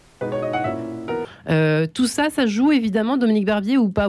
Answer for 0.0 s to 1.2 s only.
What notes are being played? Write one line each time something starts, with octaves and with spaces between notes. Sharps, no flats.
B2 G#3 B3 D#4 B4
C#5
D#5
F#5
A#2 A#3 C#4 E4 E5
E3 B3 A#4